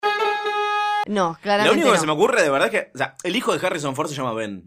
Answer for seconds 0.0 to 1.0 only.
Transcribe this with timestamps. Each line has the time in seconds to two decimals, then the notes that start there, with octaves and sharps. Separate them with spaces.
0.04 G#4
0.18 A4
0.24 G#4
0.45 G#4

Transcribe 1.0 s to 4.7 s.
No, Lo claramente. único que no. se me ocurre de verdad es que, o sea, el hijo de Harrison Ford se llama Ben.